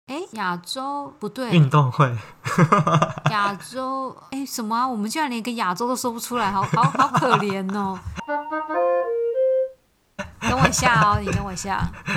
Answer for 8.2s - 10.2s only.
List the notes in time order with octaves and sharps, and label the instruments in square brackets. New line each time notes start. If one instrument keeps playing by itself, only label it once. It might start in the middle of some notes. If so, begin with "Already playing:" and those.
Already playing: [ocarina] A#5
[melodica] D4
D#4
D#4
[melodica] F4 [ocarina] C5
[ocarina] A#4
C5